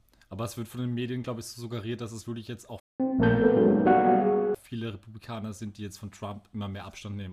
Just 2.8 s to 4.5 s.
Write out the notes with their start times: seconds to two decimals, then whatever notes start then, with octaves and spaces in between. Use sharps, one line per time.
3.00 C4
3.19 A#1 A3 A#3 A#4 A5 G6
3.40 B3 A4 B4
3.56 F#3 G#3 A#3 C#4 D#4 F#4
3.85 G3 B3 F#4 F5 F#5
4.21 G#4